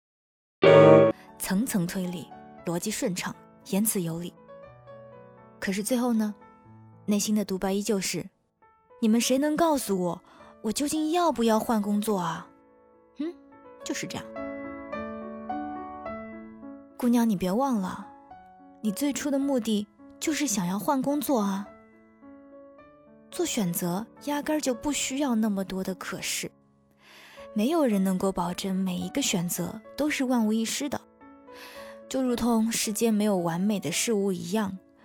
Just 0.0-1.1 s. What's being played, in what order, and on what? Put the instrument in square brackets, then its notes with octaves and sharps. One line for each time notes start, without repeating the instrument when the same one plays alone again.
[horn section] A2 D#3 [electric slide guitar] G4 A#4 C#5